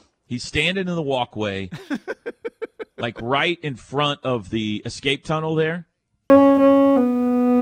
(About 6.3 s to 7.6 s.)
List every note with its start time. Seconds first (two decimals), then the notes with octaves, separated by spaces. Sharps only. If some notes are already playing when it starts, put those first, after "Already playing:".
Already playing: C#4
6.60 C#4
6.97 B3